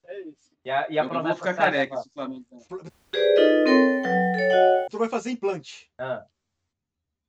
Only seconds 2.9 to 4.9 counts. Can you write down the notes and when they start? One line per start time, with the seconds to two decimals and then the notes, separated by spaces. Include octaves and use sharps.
3.13 G4 G#4 B4 C5 D5
3.36 D#4 F4 A4 B4 D#5
3.66 C4 A4 A#4 C#5 G5 C6
4.04 F#3 B4 G5
4.34 A4 C#5
4.50 F#4 C#5 D#5 F#5 G5